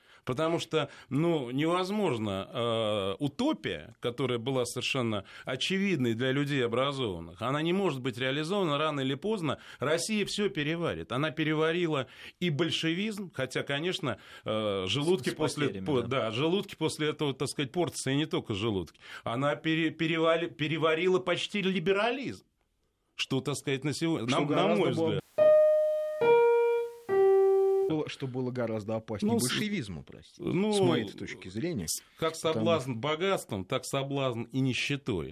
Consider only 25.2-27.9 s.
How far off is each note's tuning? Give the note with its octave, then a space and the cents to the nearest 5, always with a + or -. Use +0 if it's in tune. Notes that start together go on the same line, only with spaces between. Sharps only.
D#5 -25
A#4 +15
G4 -20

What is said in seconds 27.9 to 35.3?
Было, что было гораздо опаснее ну, большевизму, простите, ну, с моей точки зрения. Как соблазн потому... богатством, так соблазн и нищетой.